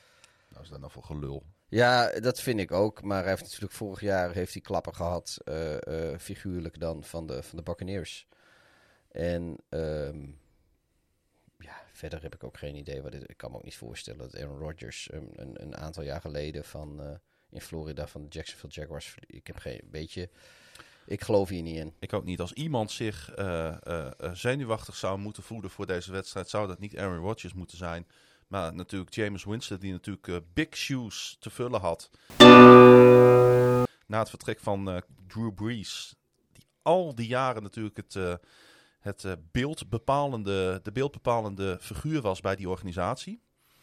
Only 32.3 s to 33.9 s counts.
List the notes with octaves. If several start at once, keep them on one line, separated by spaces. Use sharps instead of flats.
B2 D4 A5